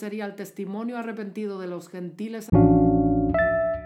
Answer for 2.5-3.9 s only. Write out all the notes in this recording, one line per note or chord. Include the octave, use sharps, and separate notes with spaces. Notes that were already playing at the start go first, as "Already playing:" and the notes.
A1 F3 C#4 D4 F#4 F5
E5 A6